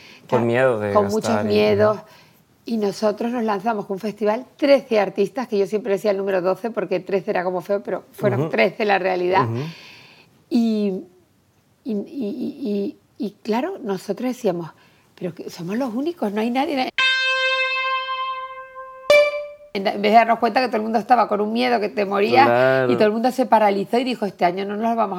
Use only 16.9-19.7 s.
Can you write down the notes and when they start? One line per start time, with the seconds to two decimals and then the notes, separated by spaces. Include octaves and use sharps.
17.00 C5
19.10 D5 D7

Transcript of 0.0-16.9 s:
Con miedo de Con muchos miedos. Y nosotros nos lanzamos con un festival, 13 artistas, que yo siempre decía el número 12 porque 13 era como feo, pero fueron 13 la realidad. y, y, y, claro, nosotros decíamos, pero que somos los únicos, no hay nadie.